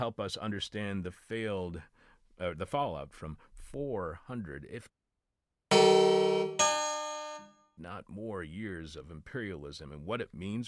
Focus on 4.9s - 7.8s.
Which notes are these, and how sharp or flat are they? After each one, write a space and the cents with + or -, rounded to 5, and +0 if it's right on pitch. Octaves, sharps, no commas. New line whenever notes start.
D#3 +0 G3 -40 A4 +0
D4 +45 G#5 -25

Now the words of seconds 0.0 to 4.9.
help us understand the failed uh, the fallout from 400, if